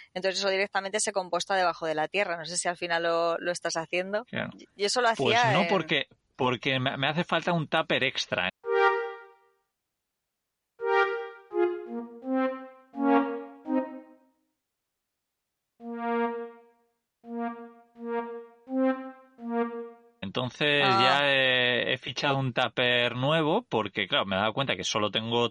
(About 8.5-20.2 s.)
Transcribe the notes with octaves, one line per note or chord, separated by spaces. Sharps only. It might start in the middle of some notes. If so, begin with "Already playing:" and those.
G4 A#4
G4 A#4
F4 G#4
A#3
C4
A#3 C#4
C4 D#4
A#3
A#3
A#3
C4
A#3